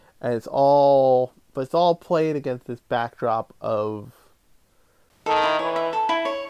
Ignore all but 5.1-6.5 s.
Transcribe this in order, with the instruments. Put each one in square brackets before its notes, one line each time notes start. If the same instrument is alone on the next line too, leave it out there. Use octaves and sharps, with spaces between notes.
[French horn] D#3 [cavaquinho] A4
[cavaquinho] E4
[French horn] E3 [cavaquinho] C#5
[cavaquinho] E5
A4
E4
C#5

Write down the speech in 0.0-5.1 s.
And it's all but it's all played against this backdrop of